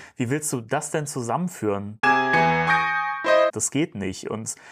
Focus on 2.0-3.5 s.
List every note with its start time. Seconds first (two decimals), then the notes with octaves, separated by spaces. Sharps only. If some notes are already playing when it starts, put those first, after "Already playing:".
2.03 C3 G#4 G#5 D6 G#6 E7
2.33 E2 E3 G#5 C#7
2.67 G#5 C#6 D#6 G6 A#6 D7
3.24 E4 C5 D#5